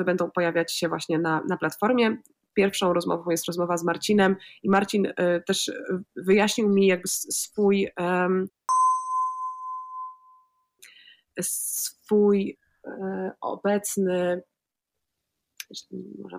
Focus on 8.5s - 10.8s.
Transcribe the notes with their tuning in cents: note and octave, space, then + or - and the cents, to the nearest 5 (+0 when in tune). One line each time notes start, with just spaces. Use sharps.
C6 -35